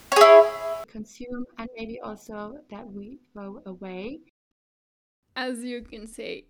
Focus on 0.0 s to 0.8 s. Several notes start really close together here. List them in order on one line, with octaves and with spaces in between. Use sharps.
C#5 G#4 E4